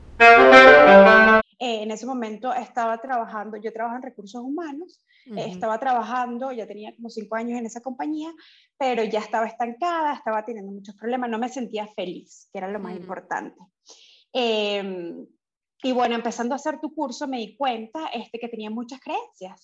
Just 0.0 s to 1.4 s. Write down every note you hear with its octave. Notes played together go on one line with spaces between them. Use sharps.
A#3
C3
C4
D3
G3
A3
A3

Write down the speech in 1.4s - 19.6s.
Eh, en ese momento estaba trabajando, yo trabajo en recursos humanos, eh, estaba trabajando, ya tenía como cinco años en esa compañía, pero ya estaba estancada, estaba teniendo muchos problemas, no me sentía feliz, que era lo más importante. Em, y bueno, empezando a hacer tu curso me di cuenta este, que tenía muchas creencias